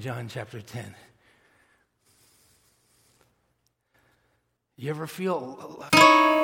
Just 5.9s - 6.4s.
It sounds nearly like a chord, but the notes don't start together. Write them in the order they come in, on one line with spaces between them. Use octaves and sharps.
D#4 E4 C#5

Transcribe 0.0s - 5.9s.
John chapter 10. You ever feel